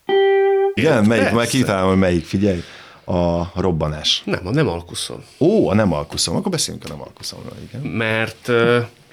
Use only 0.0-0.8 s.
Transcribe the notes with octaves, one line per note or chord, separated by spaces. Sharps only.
G4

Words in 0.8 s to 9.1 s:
Igen, melyik, meg kitalálom, hogy melyik, figyelj. A robbanás. Nem, a nem alkuszom. Ó, a nem alkuszom. Akkor beszéljünk a nem alkuszomról, igen. Mert uh,